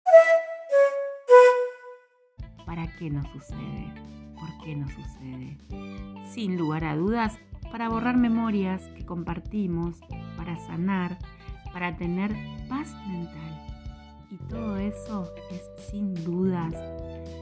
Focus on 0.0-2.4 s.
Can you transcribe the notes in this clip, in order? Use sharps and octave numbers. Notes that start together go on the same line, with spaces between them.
F#5
E5
C#5
B4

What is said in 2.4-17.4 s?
¿Para qué nos sucede? ¿Por qué nos sucede? Sin lugar a dudas, para borrar memorias que compartimos, para sanar, para tener paz mental. Y todo eso es sin dudas